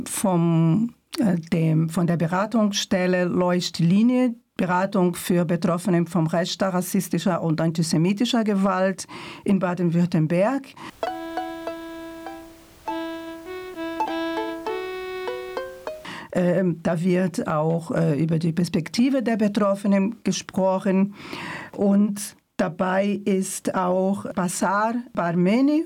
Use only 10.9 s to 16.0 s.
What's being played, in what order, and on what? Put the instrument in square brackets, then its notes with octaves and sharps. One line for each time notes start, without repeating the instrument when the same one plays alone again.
[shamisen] E5
[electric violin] E4 [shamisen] F#5
[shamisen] F#5
E5
G5
[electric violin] E4 [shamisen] A5
[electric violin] F#4
E4
[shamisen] A5
[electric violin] E4 [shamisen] G5
[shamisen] A4
[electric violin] F#4 [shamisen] A4
[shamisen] B4
C5
D#5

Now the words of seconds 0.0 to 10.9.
vom, äh, dem, von der Beratungsstelle Leuchtlinie, Beratung für Betroffene vom rechter, rassistischer und antisemitischer Gewalt in Baden-Württemberg.